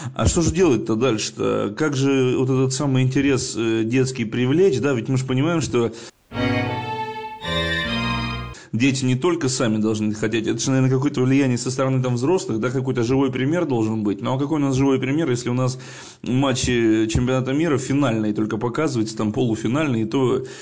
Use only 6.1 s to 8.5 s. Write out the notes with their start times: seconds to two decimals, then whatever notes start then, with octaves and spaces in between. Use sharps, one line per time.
6.32 G#1 B2 A#3 C#4 D#5 F#5
6.66 A4
7.43 E2 C5 D5 A6 A#6
7.83 B1 A#3 C6 D#6